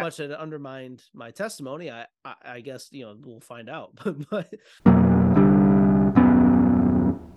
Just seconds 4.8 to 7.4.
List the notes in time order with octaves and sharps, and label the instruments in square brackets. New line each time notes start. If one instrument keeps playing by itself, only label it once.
[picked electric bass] F2 B2 F#3 A#3
C2 D3 G3
D#1 F#2 B3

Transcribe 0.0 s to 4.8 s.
much it undermined my testimony I, I, I guess you know we'll find out. But